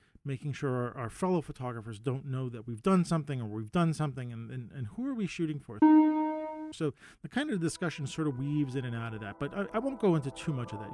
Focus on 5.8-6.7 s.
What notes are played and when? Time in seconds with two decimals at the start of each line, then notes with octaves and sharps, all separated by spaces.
5.82 D#4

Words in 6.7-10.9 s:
So the kind of discussion sort of weaves in and out of that but i, I won't go into too much of that.